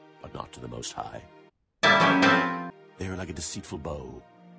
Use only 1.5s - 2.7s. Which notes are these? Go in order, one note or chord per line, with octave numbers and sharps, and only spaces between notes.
D3 G3 A#3 E4 E5 A5
F#3 G#3 C#4 E4 G4
F3 C4 F4 A4 B4 A5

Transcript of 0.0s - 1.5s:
but not to the Most High.